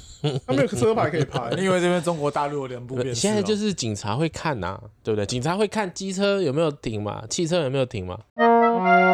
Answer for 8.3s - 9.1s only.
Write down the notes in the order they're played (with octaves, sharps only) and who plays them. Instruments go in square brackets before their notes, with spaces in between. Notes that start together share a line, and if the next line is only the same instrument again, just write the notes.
[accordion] A#3 D#5
E5
F#3
F5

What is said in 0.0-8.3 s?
他没有车牌可以拍，你以为这边中国大陆有两部电视？现在就是警察会看呐、啊，对不对？警察会看机车有没有停嘛，汽车有没有停嘛？